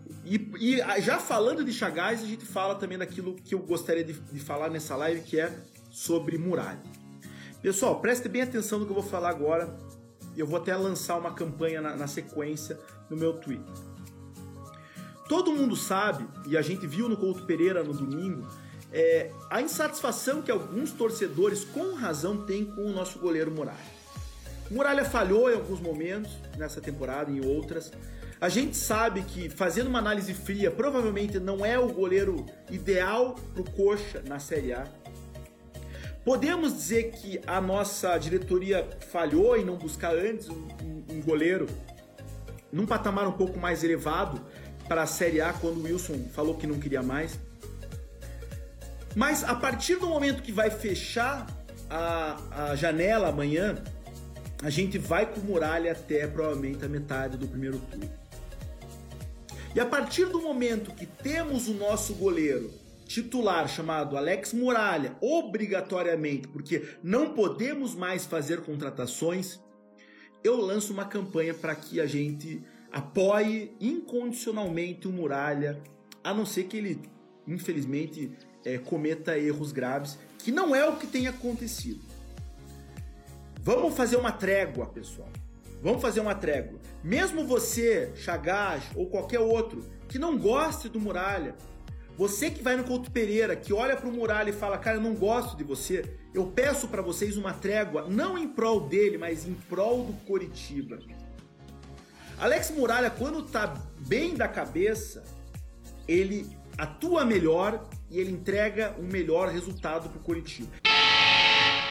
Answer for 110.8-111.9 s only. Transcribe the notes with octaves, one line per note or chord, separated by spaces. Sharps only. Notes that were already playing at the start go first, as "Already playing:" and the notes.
C#4 A4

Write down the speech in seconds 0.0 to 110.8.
E, e, já falando de Chagás, a gente fala também daquilo que eu gostaria de, de falar nessa live, que é sobre muralha. Pessoal, preste bem atenção no que eu vou falar agora. Eu vou até lançar uma campanha na, na sequência no meu Twitter. Todo mundo sabe, e a gente viu no Couto Pereira no domingo, é, a insatisfação que alguns torcedores com razão têm com o nosso goleiro Muralha. Muralha falhou em alguns momentos nessa temporada, em outras. A gente sabe que, fazendo uma análise fria, provavelmente não é o goleiro ideal para o Coxa na Série A. Podemos dizer que a nossa diretoria falhou em não buscar antes um, um, um goleiro num patamar um pouco mais elevado para a Série A quando o Wilson falou que não queria mais. Mas a partir do momento que vai fechar a, a janela amanhã, a gente vai com Muralha até provavelmente a metade do primeiro turno. E a partir do momento que temos o nosso goleiro titular chamado Alex Muralha, obrigatoriamente, porque não podemos mais fazer contratações, eu lanço uma campanha para que a gente apoie incondicionalmente o Muralha, a não ser que ele, infelizmente, é, cometa erros graves, que não é o que tem acontecido. Vamos fazer uma trégua, pessoal. Vamos fazer uma trégua. Mesmo você, Chagaz ou qualquer outro que não goste do Muralha, você que vai no Couto Pereira, que olha para o Muralha e fala, cara, eu não gosto de você, eu peço para vocês uma trégua, não em prol dele, mas em prol do Coritiba. Alex Muralha, quando tá bem da cabeça, ele atua melhor e ele entrega um melhor resultado para o Coritiba.